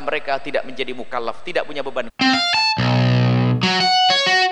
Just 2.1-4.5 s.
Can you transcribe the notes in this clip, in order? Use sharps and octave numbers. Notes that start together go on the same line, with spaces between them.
C4
F5
A5
B1
F#3
F#5
C#5
F#4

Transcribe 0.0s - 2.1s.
mereka tidak menjadi mukallaf tidak punya beban